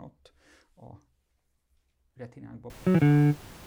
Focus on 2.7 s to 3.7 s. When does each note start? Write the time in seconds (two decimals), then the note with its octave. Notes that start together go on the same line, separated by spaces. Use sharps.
2.87 F#3
2.94 E3
3.02 D3